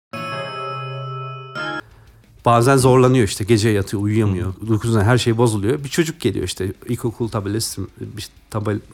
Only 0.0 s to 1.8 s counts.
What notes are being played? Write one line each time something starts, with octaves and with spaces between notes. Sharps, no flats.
A#2 E3 D4 C#5 E6 D#7
C3 G#4 C5 D#5
D2 D#4 F4 A4 G#5 F6 G#6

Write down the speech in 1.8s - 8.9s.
bazen zorlanıyor işte gece yatıyor uyuyamıyor uykusundan her şey bozuluyor bir çocuk geliyor işte ilkokul tabelesi bir tabel